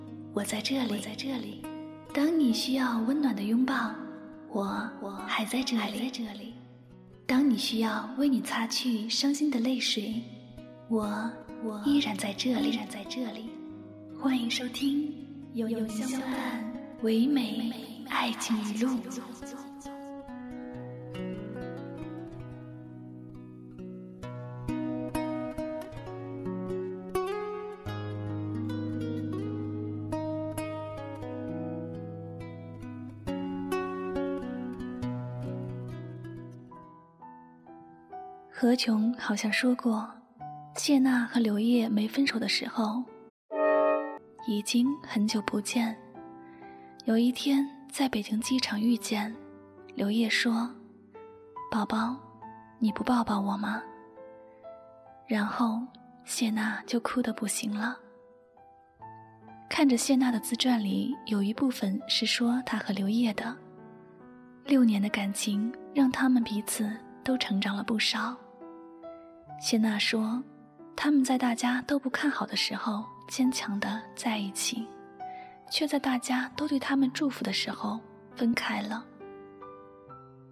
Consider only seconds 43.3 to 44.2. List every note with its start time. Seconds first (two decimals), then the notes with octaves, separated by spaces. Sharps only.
43.52 D4 G4 A4 C#5 D#5